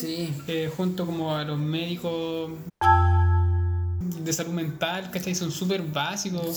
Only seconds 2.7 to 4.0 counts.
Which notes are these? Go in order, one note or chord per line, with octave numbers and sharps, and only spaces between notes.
F2 G5 A5 E6 G#6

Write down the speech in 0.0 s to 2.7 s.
Sí. Eh, junto como a los médicos